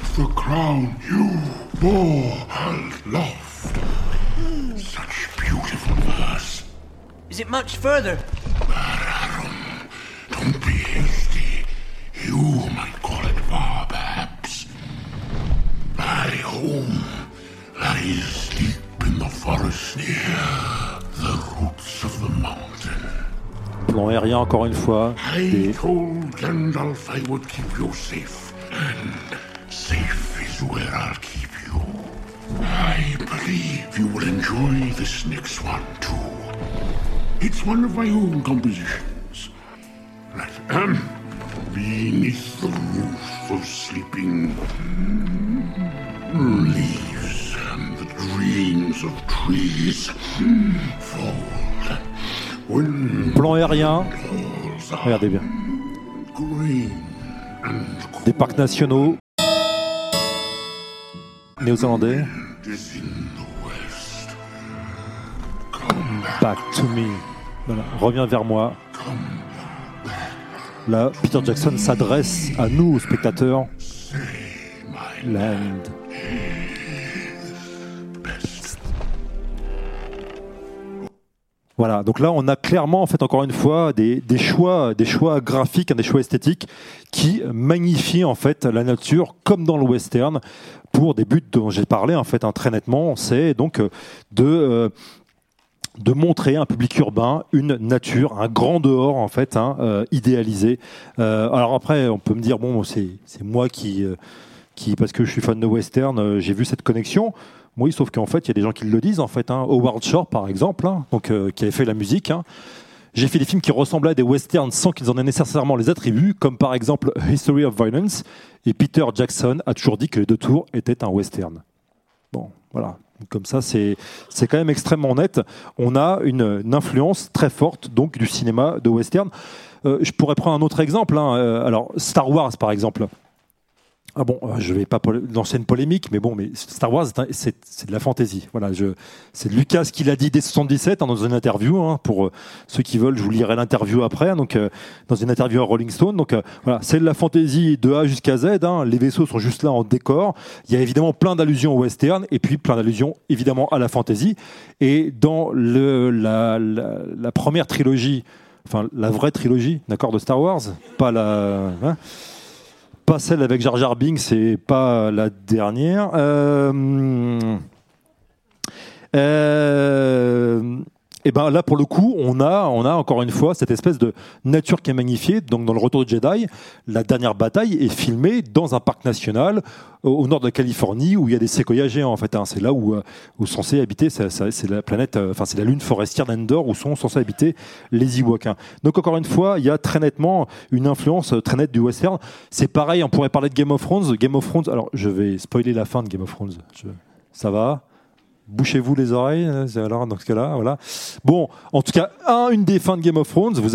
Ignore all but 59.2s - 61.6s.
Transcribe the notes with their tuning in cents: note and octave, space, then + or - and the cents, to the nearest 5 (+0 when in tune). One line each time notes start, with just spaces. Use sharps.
E4 -35 D#5 +0 A5 +0
A4 +0 C#5 +20 B5 +0